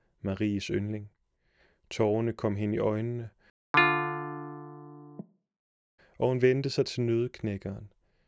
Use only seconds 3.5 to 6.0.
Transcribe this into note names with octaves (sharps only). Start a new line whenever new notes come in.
D3 F4